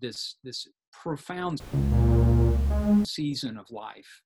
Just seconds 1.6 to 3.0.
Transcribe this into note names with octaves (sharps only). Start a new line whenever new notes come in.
C#2
A#2
G#3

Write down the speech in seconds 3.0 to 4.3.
season of life.